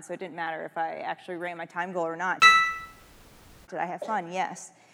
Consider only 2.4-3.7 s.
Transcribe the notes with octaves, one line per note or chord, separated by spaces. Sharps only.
E6 B6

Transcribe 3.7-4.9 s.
Did I have fun? Yes.